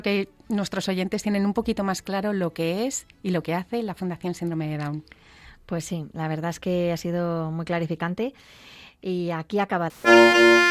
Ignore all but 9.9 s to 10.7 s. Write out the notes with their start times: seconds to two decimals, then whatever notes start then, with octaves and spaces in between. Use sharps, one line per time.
10.05 A#2 F4
10.34 A#2 F4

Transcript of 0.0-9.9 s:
que nuestros oyentes tienen un poquito más claro lo que es y lo que hace la Fundación Síndrome de Down. Pues sí, la verdad es que ha sido muy clarificante. Y aquí acaba